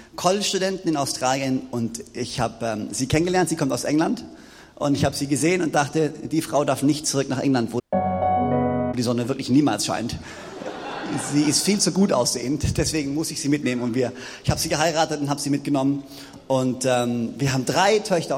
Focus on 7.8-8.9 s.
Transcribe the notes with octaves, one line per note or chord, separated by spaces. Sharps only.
F#2 C#5 F#5
C#5 F#5
C#3 B3
B4 D#5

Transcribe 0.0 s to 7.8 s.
College-Studenten in Australien und ich habe ähm, sie kennengelernt. Sie kommt aus England und ich habe sie gesehen und dachte, die Frau darf nicht zurück nach England, wo